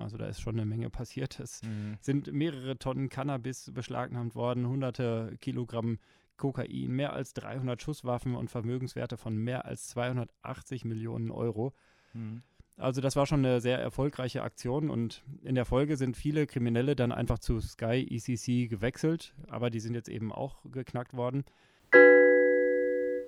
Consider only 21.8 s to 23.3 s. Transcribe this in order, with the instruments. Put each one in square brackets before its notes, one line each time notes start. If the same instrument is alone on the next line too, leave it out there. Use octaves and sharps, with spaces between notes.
[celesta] D4 F#4 B4 G#6 B6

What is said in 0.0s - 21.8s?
Also da ist schon eine Menge passiert. Es mhm. sind mehrere Tonnen Cannabis beschlagnahmt worden, hunderte Kilogramm Kokain, mehr als 300 Schusswaffen und Vermögenswerte von mehr als 280 Millionen Euro. Mhm. Also das war schon eine sehr erfolgreiche Aktion und in der Folge sind viele Kriminelle dann einfach zu Sky ECC gewechselt, aber die sind jetzt eben auch geknackt worden.